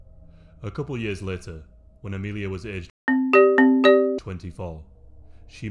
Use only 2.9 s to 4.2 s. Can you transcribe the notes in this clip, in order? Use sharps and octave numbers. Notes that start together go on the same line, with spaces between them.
C4
G4 D5
C4
G4 D5